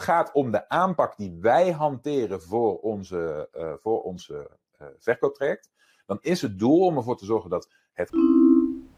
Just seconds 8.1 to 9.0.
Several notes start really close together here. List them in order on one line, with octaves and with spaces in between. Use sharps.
E4 C#4 C4 D#4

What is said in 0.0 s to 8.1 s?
gaat om de aanpak die wij hanteren voor onze, uh, voor onze uh, verkooptraject, dan is het doel om ervoor te zorgen dat het